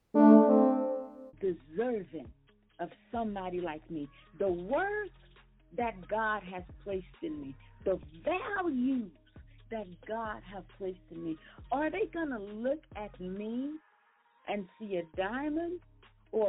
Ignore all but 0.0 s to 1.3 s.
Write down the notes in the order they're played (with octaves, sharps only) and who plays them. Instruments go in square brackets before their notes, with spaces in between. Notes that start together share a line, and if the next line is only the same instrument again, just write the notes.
[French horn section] A3 [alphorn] D4
[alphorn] C4